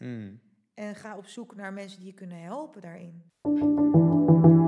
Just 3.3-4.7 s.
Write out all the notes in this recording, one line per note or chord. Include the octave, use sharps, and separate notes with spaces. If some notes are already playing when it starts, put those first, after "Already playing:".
D4
D4
D4
E3
D4
E3
E3